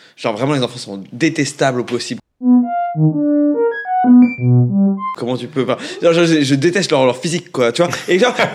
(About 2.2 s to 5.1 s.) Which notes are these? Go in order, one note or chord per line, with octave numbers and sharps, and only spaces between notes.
B3
F5
D#3
D4
A#4
G#6
F#5
B3
D7
B2
G3
C6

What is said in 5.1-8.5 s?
Comment tu peux pas genre, je, je déteste leur, leur physique quoi, tu vois. Et genre,